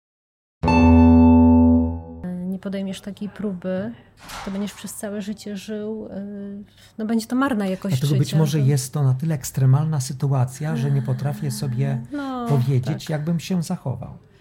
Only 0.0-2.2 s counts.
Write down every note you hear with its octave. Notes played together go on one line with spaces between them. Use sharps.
E2 A5